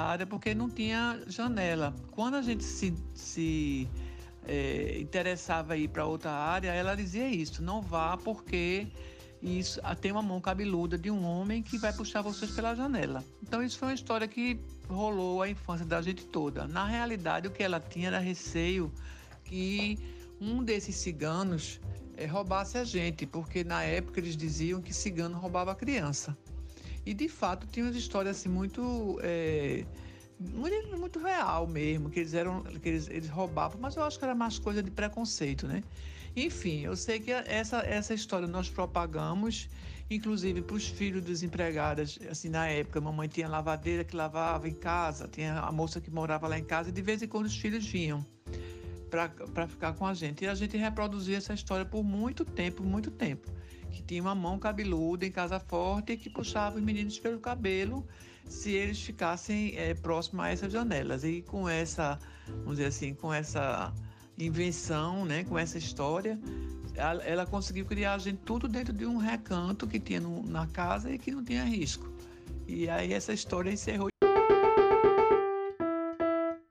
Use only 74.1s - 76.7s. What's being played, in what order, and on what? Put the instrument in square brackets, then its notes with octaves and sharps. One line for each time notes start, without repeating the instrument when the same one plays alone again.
[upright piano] G4
A4
G4
A4
G4
A4
G4
A4
G4
E4
E4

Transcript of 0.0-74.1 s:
área porque não tinha janela. Quando a gente se, se é, interessava ir para outra área, ela dizia isso: não vá porque isso tem uma mão cabeluda de um homem que vai puxar vocês pela janela. Então isso foi uma história que rolou a infância da gente toda. Na realidade, o que ela tinha era receio que um desses ciganos é, roubasse a gente, porque na época eles diziam que cigano roubava criança. E de fato tinha umas histórias assim muito é, muito, muito real mesmo, que eles eram que eles, eles roubavam, mas eu acho que era mais coisa de preconceito, né? Enfim, eu sei que essa, essa história nós propagamos, inclusive para os filhos dos empregadas, assim, na época, a mamãe tinha lavadeira que lavava em casa, tinha a moça que morava lá em casa, e de vez em quando os filhos vinham para ficar com a gente. E a gente reproduzia essa história por muito tempo, muito tempo. Que tinha uma mão cabeluda em casa forte que puxava os meninos pelo cabelo se eles ficassem é, próximos a essas janelas. E com essa, vamos dizer assim, com essa invenção, né, com essa história, ela, ela conseguiu criar a gente tudo dentro de um recanto que tinha no, na casa e que não tinha risco. E aí essa história encerrou